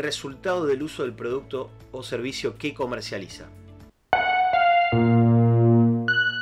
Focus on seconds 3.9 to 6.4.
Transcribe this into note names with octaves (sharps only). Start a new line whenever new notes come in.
F#5
F5
A#2
F#6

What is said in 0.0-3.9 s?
resultado del uso del producto o servicio que comercializa.